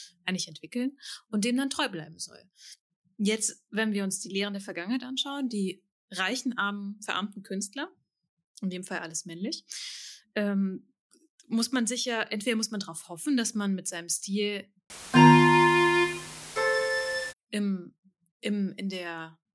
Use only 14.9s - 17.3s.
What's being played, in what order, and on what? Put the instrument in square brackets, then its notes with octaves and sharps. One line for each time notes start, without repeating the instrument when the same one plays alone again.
[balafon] D#3 B3 [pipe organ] F4 [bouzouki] A5 A#5
[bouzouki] A4 C5 [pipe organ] A6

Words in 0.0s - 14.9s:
eigentlich entwickeln und dem dann treu bleiben soll. Jetzt, wenn wir uns die Lehren der Vergangenheit anschauen, die reichen, armen, verarmten Künstler, in dem Fall alles männlich, ähm, muss man sich ja, entweder muss man darauf hoffen, dass man mit seinem Stil